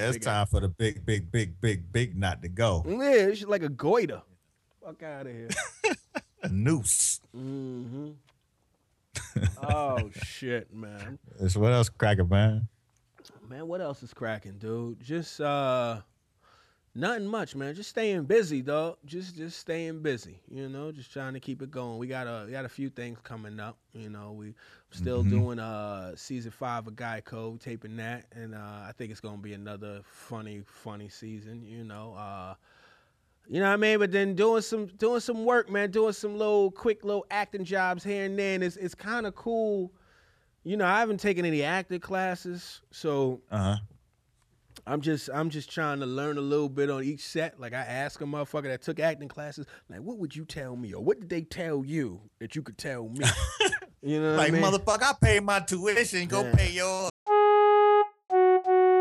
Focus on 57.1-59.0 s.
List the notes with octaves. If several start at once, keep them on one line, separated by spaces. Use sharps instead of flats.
G#4
F#4
F#4